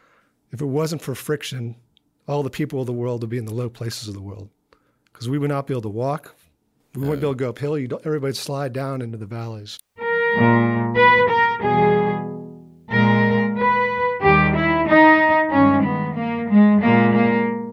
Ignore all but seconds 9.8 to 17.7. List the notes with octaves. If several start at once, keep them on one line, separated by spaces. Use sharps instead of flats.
A#4
G#3
A#2
B4
A#4
E2 B2 G3 G#4
A#2 G#3 A#4
B4
D#2 D#3 G3 G4
E4
D#4
G2 D#3 G#3 C#4
B3
A#3
G#3
A#2 G#3 A#3
A#3